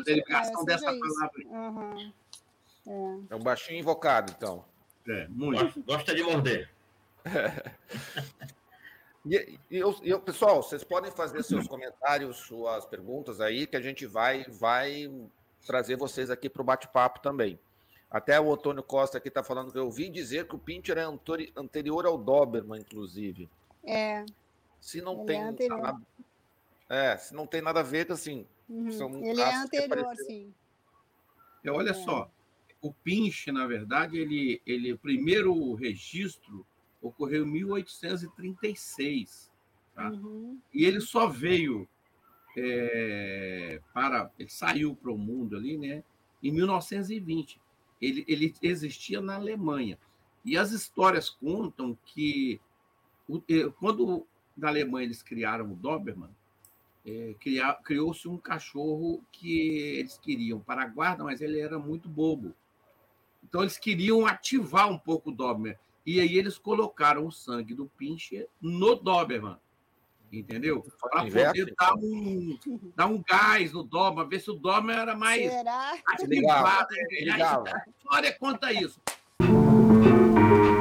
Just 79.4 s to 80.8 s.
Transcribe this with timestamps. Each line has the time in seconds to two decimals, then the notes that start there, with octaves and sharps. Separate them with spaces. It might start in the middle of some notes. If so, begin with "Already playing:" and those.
Already playing: G#2 B2 F3
79.49 A3
79.55 D3
79.67 C#3 A3
79.78 B2
79.90 A2 A3
80.05 B2 F4
80.31 F4
80.36 G#2
80.50 G#4